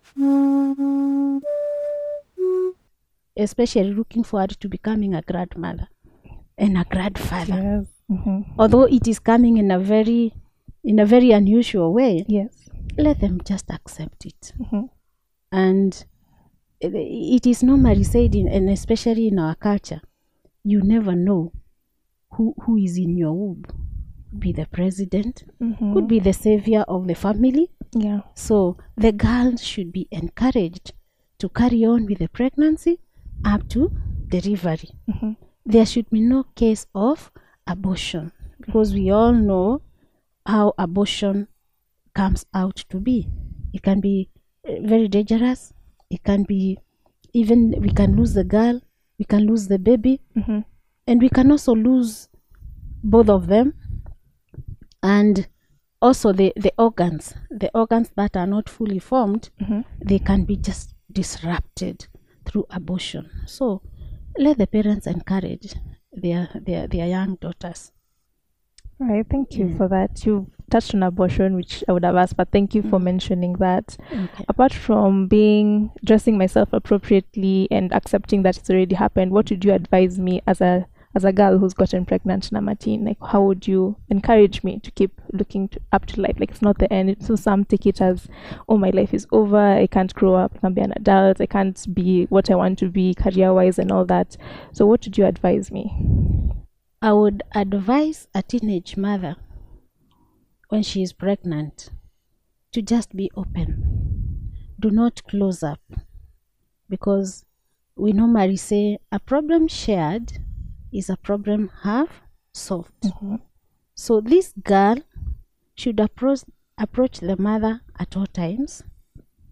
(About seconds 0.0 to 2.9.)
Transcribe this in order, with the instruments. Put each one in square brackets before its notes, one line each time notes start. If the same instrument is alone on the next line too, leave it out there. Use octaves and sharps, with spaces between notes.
[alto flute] C#4
C#4
D5
F#4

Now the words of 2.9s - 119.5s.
especially looking forward to becoming a grandmother and a grandfather. Yes. hmm Although it is coming in a very in a very unusual way, Yes. let them just accept it. Mhm. And it- it is normally said, in, and especially in our culture, you never know who, who is in your womb. Be the president, Mhm. could be the savior of the family. Yeah. So the girl should be encouraged to carry on with the pregnancy up to delivery. Mhm. There should be no case of abortion because we all know how abortion comes out to be. It can be uh, very dangerous. It can be even we can lose the girl, we can lose the baby, Mhm. and we can also lose both of them and also the the organs the organs that are not fully formed Mhm. they can be just disrupted through abortion so let the parents encourage their their, their young daughters All right. Thank you Yeah. for that. You've touched on abortion, which I would have asked, but thank you for Mm. mentioning that. okay Apart from being dressing myself appropriately and accepting that it's already happened, what would you advise me as a as a girl who's gotten pregnant number 10 like how would you encourage me to keep looking to, up to life like it's not the end so some take it as oh my life is over i can't grow up i can't be an adult i can't be what i want to be career wise and all that so what would you advise me i would advise a teenage mother when she is pregnant to just be open. Do not close up because we normally say a problem shared is a problem half solved. Mm-hmm. So this girl should approach approach the mother at all times